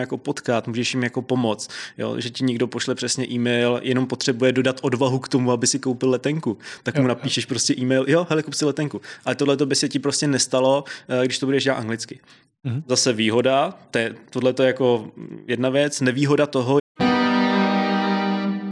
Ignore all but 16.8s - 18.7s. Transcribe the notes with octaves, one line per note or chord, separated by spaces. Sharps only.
G3 B3 D#4 A#4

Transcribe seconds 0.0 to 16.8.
jako potkat, můžeš jim jako pomoct, jo? že ti někdo pošle přesně e-mail, jenom potřebuje dodat odvahu k tomu, aby si koupil letenku, tak mu napíšeš prostě e-mail, jo, hele, kup si letenku. Ale tohle to by se ti prostě nestalo, eh, když to budeš dělat anglicky. Mm-hmm. Zase výhoda, tohle je jako jedna věc, nevýhoda toho